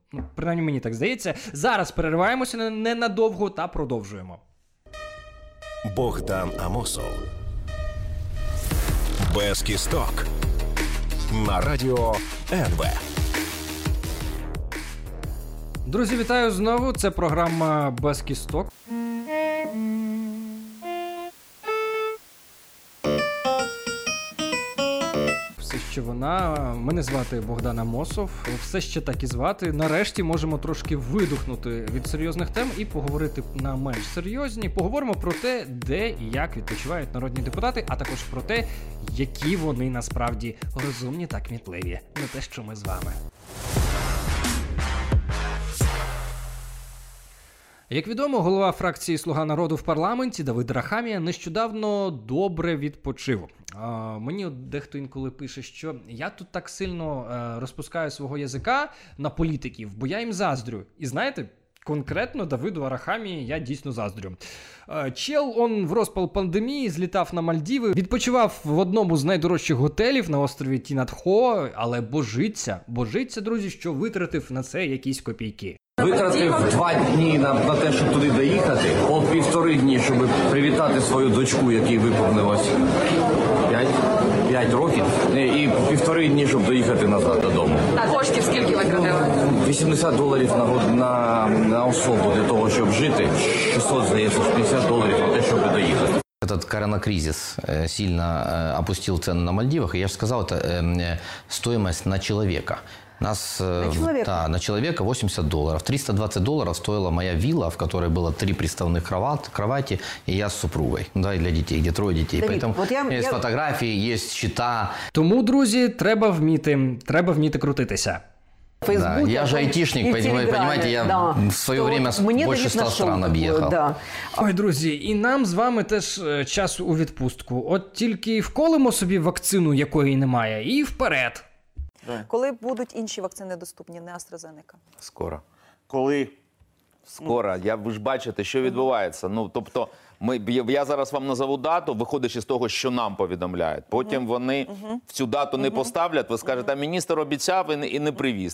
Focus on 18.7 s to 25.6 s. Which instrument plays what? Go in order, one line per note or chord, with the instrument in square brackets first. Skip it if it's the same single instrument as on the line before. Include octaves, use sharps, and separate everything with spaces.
[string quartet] A#3
D#4
A3
F4
[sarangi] A4
[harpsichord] D2
D5
C4
A#4
A#4
D#5
D#4
B4
C#4
E4
D2
E5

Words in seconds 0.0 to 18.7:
Ну, принаймні мені так здається. Зараз перериваємося ненадовго та продовжуємо. Богдан Амосов. Без кісток. На радіо НВ. Друзі, вітаю знову. Це програма Без кісток.